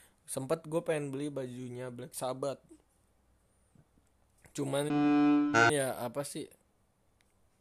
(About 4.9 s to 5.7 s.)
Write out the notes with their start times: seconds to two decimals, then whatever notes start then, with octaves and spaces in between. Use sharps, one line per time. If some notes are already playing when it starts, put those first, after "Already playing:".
Already playing: D3
5.54 A#2